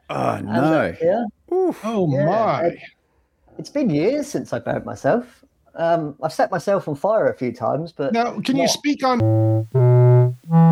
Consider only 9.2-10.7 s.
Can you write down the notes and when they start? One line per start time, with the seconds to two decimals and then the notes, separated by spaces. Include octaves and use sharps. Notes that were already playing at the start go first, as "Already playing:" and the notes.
Already playing: A2
9.75 C3
9.79 B2
10.48 E3